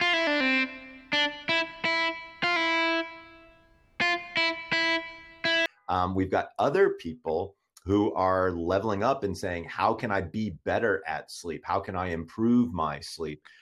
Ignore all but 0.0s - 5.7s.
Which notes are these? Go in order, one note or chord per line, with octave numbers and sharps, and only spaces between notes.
F4
E4
D4
C4
D4
E4
E4
F4
E4
F4
E4
E4
E4